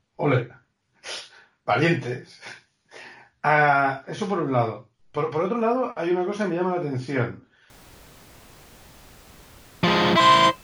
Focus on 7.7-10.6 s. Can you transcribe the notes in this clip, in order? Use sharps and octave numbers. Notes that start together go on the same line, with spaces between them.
F3 G#3
E4 C5 C6